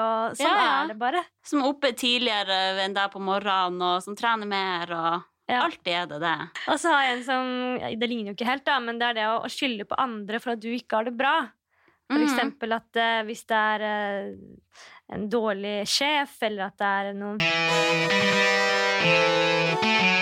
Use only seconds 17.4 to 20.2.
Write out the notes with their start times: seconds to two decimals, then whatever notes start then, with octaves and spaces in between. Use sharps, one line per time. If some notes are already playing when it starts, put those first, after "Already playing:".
Already playing: E3
17.66 B4 D#5
17.99 B4 D#5
18.11 G3
18.22 G3
18.33 G3
19.00 E3 A4 C5
19.66 F#4 A4
19.83 A3
20.00 F#3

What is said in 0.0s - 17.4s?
og sånn Ja, ja. er det bare. Som er oppe tidligere enn deg på morgenen, og som trener mer, og Ja. alltid er det det. Og så har jeg en som Det ligner jo ikke helt, da, men det er det å, å skylde på andre for at du ikke har det bra. For Mhm. eksempel at uh, hvis det er uh, en dårlig sjef, eller at det er noen